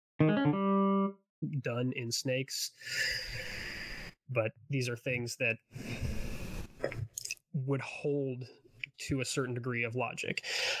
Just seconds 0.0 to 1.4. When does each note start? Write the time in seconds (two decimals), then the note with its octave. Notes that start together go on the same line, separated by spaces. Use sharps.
0.20 D#3
0.29 G#3
0.37 C#4
0.45 D3
0.53 G3